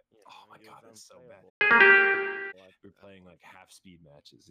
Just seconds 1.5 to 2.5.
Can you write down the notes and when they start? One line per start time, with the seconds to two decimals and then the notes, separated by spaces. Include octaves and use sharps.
1.61 G#4
1.71 A#3
1.81 G4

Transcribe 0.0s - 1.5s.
You Oh my God, it's so bad.